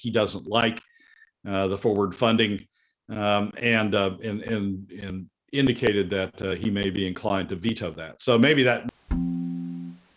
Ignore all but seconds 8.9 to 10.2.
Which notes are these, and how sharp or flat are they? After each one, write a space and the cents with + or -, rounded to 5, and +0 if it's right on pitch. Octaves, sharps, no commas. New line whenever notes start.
F3 +0 C4 -25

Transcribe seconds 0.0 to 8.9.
he doesn't like uh, the forward funding, um, and, uh, and and and indicated that uh, he may be inclined to veto that. So maybe that